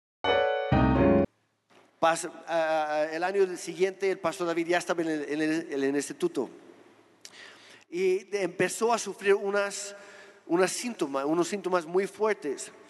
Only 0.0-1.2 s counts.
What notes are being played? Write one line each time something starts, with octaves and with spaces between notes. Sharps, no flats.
A4 B4 C#5 D5 F#5
C2 A3 D#4 D#5 G5
F#2 D#3 G#3 A3 C#4 F4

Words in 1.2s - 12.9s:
Pas- ah, el año siguiente el pastor David ya estaba en el, instituto y empezó a sufrir unas síntomas, unos síntomas muy fuertes.